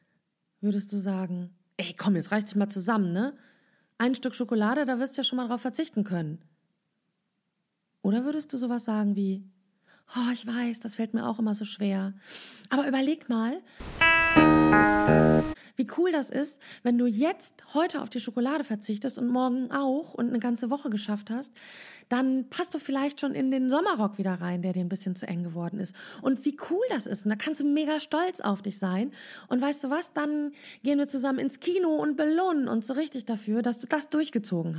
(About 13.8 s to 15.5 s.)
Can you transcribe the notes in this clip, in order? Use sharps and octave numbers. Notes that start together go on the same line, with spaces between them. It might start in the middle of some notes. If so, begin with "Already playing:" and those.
E4
D#2 D#4
G#3
D#2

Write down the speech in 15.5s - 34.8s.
wie cool das ist, wenn du jetzt heute auf die Schokolade verzichtest und morgen auch und eine ganze Woche geschafft hast, dann passt du vielleicht schon in den Sommerrock wieder rein, der dir ein bisschen zu eng geworden ist. Und wie cool das ist. Und da kannst du mega stolz auf dich sein. Und weißt du was, dann gehen wir zusammen ins Kino und belohnen uns so richtig dafür, dass du das durchgezogen